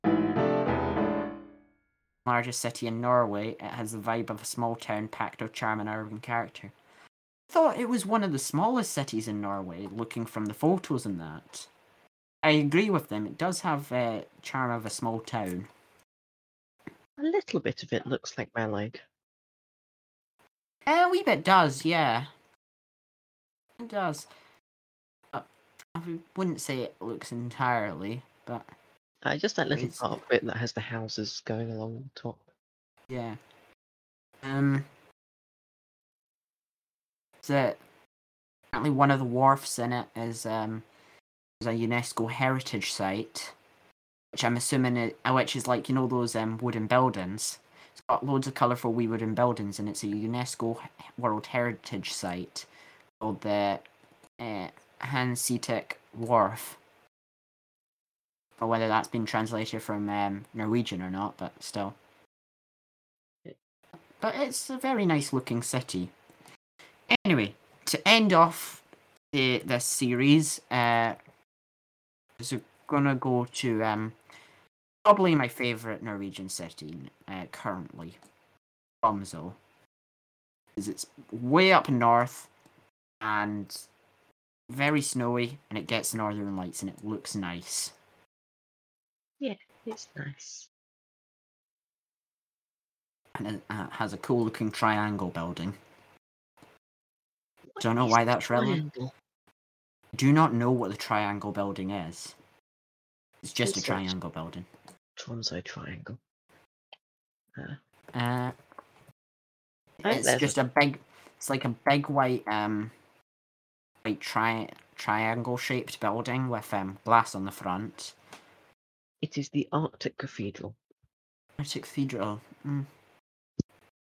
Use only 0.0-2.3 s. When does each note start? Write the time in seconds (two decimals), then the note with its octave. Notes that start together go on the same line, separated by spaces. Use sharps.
0.04 A1 G#2 E3
0.36 C3 F3 A3 D4 A4
0.66 E1 E2 C3 G#3 B3
0.96 A1 A2 G#3 D4